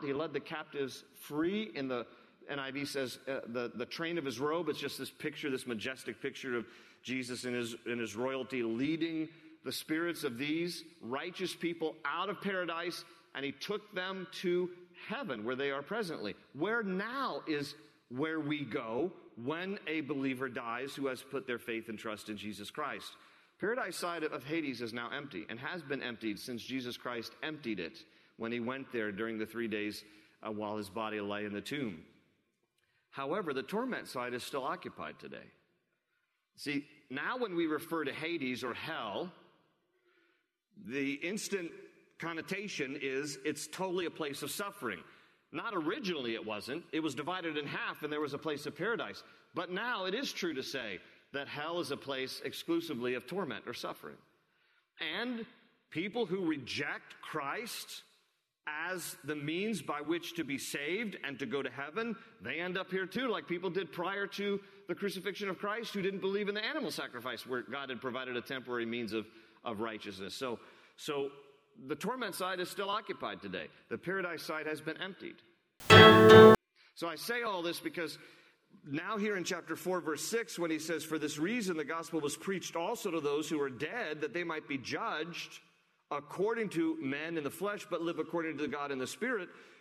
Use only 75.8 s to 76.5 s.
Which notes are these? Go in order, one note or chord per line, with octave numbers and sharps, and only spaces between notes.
A2 F#3 A3 E5
B2 A3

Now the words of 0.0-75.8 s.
He led the captives free in the NIV says uh, the, the train of his robe. It's just this picture, this majestic picture of Jesus in his, in his royalty leading the spirits of these righteous people out of paradise and he took them to heaven where they are presently. Where now is where we go when a believer dies who has put their faith and trust in Jesus Christ. Paradise side of Hades is now empty and has been emptied since Jesus Christ emptied it when he went there during the three days uh, while his body lay in the tomb. However, the torment side is still occupied today. See, now when we refer to Hades or hell, the instant connotation is it's totally a place of suffering. Not originally it wasn't. It was divided in half and there was a place of paradise. But now it is true to say that hell is a place exclusively of torment or suffering. And people who reject Christ as the means by which to be saved and to go to heaven, they end up here too, like people did prior to the crucifixion of Christ who didn't believe in the animal sacrifice where God had provided a temporary means of, of righteousness. So, so the torment side is still occupied today. The paradise side has been emptied.